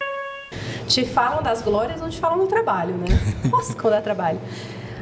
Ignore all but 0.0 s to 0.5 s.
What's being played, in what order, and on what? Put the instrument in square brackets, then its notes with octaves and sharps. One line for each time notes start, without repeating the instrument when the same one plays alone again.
[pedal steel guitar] C#5